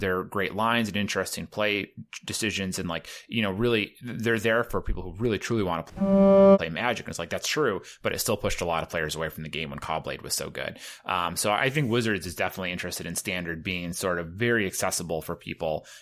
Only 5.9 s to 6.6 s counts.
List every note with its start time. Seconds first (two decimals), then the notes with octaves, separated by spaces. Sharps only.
6.00 G3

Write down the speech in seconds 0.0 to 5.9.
their great lines and interesting play decisions and like, you know, really they're there for people who really truly want to